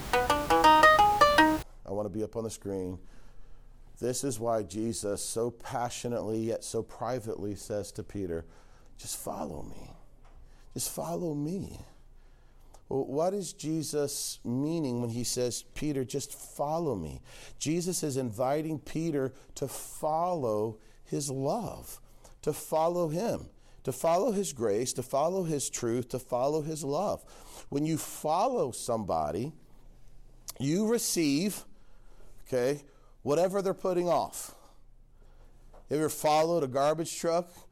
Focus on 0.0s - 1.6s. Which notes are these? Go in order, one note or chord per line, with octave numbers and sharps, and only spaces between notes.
B3
D4
E3
D#4
D#5
G#4
D5
D#4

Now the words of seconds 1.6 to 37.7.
I want to be up on the screen. This is why Jesus so passionately yet so privately says to Peter, Just follow me. Just follow me. What is Jesus meaning when he says, Peter, just follow me? Jesus is inviting Peter to follow his love, to follow him, to follow his grace, to follow his truth, to follow his love. When you follow somebody, you receive, okay, whatever they're putting off. Have You ever followed a garbage truck